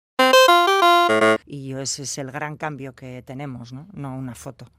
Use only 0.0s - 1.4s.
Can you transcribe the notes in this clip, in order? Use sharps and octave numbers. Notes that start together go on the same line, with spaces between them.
C4
C5
F4
G4
F4
A2
A2